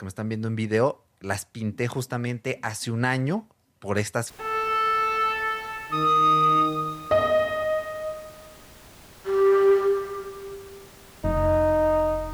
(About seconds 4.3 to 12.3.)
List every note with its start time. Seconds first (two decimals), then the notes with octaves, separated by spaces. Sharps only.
4.42 A4
5.92 D#3 D#6
7.11 D#5
9.26 G4
11.24 F1 D#4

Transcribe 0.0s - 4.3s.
que me están viendo en video, las pinté justamente hace un año por estas